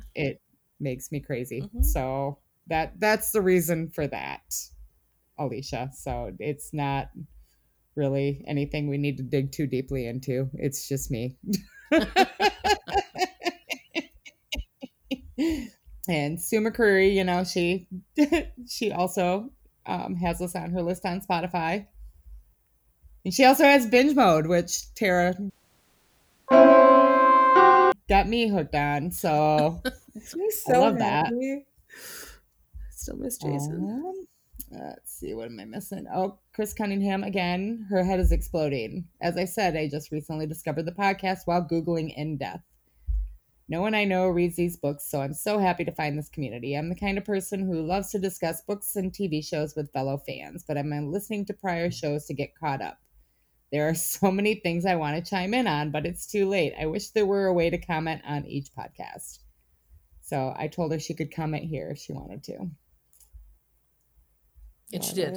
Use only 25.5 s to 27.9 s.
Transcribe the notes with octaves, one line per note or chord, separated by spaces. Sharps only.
C4 C#4 E4 C5
F#4 G4 D6